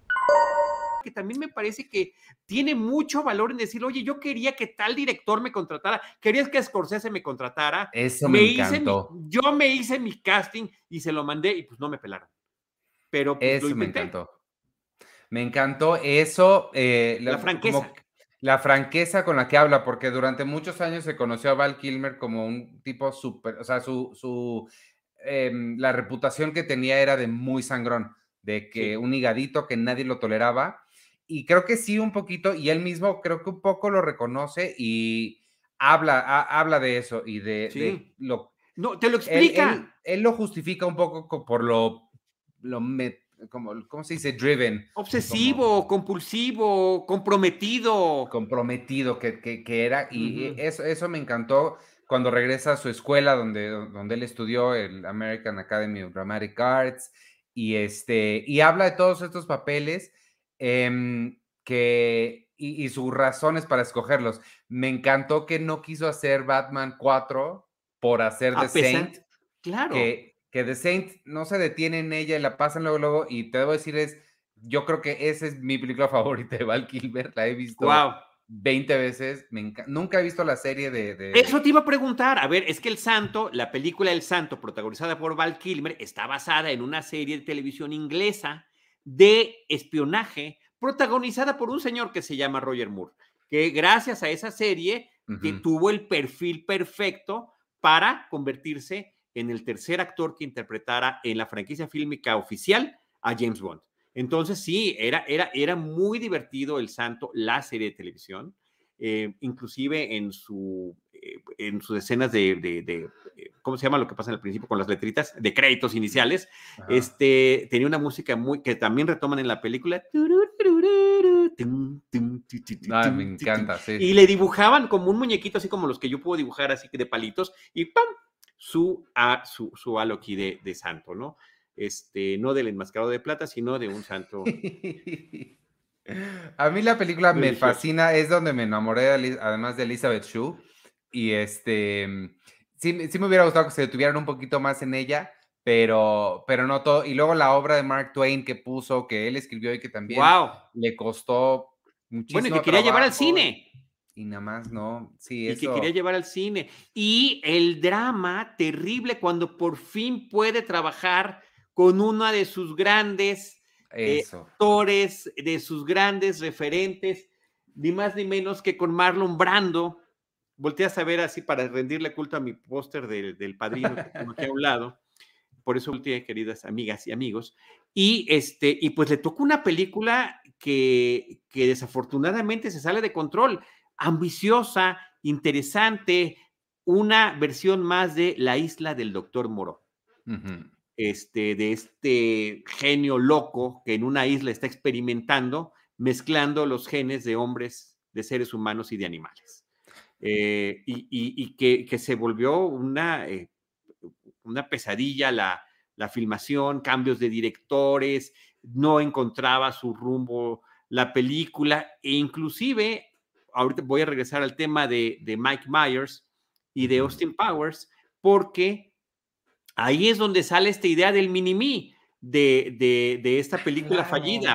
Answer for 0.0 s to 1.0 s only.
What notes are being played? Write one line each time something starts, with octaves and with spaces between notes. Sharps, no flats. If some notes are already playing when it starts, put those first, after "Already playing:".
F#6
C6
B5
D5
A#5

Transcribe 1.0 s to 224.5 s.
que también me parece que tiene mucho valor en decir, oye, yo quería que tal director me contratara, querías que Scorsese me contratara, Eso me, hice mi- encantó. yo me hice mi casting y se lo mandé y pues no me pelaron. Pero pues, lo Eso me encantó. Me encantó eso. eh, La franqueza. como la franqueza con la que habla, porque durante muchos años se conoció a Val Kilmer como un tipo súper, o sea, su, su em, la reputación que tenía era de muy sangrón, de que Sí. un higadito que nadie lo toleraba. Y creo que sí, un poquito, y él mismo creo que un poco lo reconoce y habla, ha- habla de eso y de, de Sí. lo No, te lo explica. él- él lo justifica un poco co- por lo, lo met- como, ¿cómo se dice? Driven, Obsesivo, compulsivo, comprometido. comprometido que, que- que era. Y eso, eso me encantó cuando regresa a su escuela donde, donde él estudió el American Academy of Dramatic Arts y, este, y habla de todos estos papeles em, que, y, y sus razones para escogerlos. Me encantó que no quiso hacer Batman 4 por hacer The Saint. Claro. que, que The Saint no se detiene en ella y la pasan luego, luego, y te debo decir es, yo creo que esa es mi película favorita de Val Kilmer, la he visto Wow. 20 veces, me nunca he visto la serie de... de- Eso te iba a preguntar. A ver, es que El Santo, la película El Santo, protagonizada por Val Kilmer, está basada en una serie de televisión inglesa de espionaje, protagonizada por un señor que se llama Roger Moore, que gracias a esa serie que tuvo el perfil perfecto para convertirse en el tercer actor que interpretara en la franquicia fílmica oficial a James Bond. Entonces, sí, era, era, era muy divertido El Santo, la serie de televisión, eh, inclusive en, su, eh, en sus escenas de, de- de, eh, ¿cómo se llama lo que pasa al principio con las letritas? De créditos iniciales. Ajá. Este, tenía una música muy, que también retoman en la película. Ah, me encanta, sí. Y le dibujaban como un muñequito, así como los que yo puedo dibujar, así que de palitos, y ¡pam! Su, a, su, su de, de santo, ¿no? Este, no del enmascarado de plata, sino de un santo. A mí la película me fascina, es donde me enamoré, de además de Elizabeth Shue, y este, sí, me- sí me hubiera gustado que se detuvieran un poquito más en ella, pero, pero no todo. Y luego la obra de Mark Twain que puso, que él escribió y que también ¡Wow! le costó muchísimo Bueno, y que quería llevar al cine. Y nada más, no, sí, Y que quería llevar al cine. Y el drama terrible cuando por fin puede trabajar con una de sus grandes eh, actores, de sus grandes referentes, ni más ni menos que con Marlon Brando. Volteas a ver así para rendirle culto a mi póster del, del padrino que tengo aquí a un lado. Por eso volteé, queridas amigas y amigos. Y, este, y pues le tocó una película que, que desafortunadamente se sale de control, ambiciosa, interesante, una versión más de La isla del doctor Moro este, de este genio loco que en una isla está experimentando, mezclando los genes de hombres, de seres humanos y de animales. Eh, y y- y que, que se volvió una, eh, una pesadilla la, la filmación, cambios de directores, no encontraba su rumbo la película e inclusive, ahorita voy a regresar al tema de, de Mike Myers y de. Austin Powers, porque ahí es donde sale esta idea del mini-me de, de, de esta película Claro, fallida